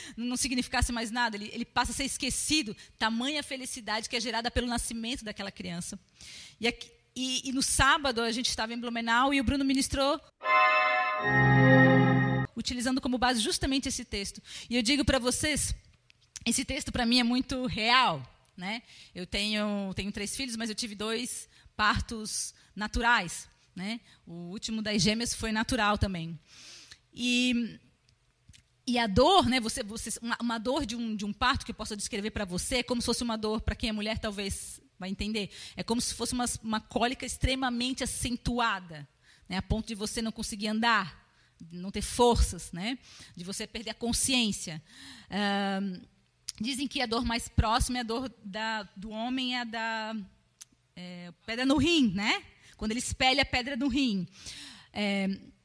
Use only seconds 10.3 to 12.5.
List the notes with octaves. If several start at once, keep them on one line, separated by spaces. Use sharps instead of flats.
D#5 F#5 C6 E6 A6
C2 C3 F3 C4 G#4 A#6